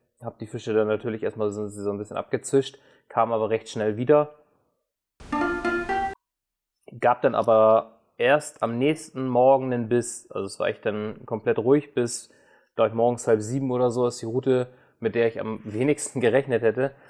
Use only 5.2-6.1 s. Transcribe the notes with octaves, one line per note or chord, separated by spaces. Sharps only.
D4
F4
F4
G4